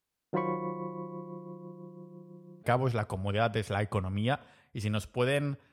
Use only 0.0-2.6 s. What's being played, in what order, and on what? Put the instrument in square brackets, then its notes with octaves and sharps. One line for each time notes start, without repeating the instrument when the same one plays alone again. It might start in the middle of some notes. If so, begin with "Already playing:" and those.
[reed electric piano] D#3 F#3 F4 C5 B5 C#6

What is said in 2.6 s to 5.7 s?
cabo es la comodidad, es la economía. Y si nos pueden